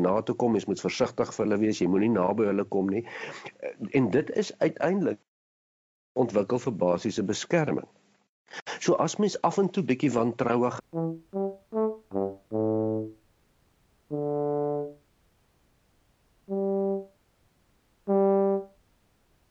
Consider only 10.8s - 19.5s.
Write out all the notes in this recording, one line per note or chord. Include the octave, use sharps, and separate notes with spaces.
E3
G3
A3
G2
A2
D3
G3
G3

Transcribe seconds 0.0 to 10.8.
na te kom. Mens moet versigtig vir hulle wees. Jy moenie naby hulle kom nie. En dit is uiteindelik ontwikkel vir basiese beskerming. So as mens af en toe bietjie wantrouig